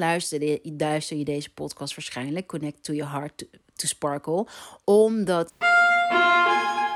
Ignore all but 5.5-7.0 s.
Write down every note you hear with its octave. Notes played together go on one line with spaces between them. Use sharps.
F5
F4
G#5